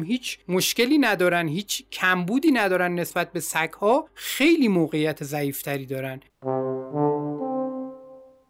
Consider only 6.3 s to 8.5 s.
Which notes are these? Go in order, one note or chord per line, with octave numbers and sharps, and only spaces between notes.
C3
D3
C4